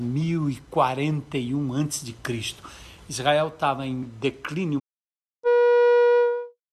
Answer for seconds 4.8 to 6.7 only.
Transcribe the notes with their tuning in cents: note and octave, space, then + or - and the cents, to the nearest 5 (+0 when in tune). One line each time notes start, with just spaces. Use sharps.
B4 -45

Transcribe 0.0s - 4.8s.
1041 a.C. Israel estava em declínio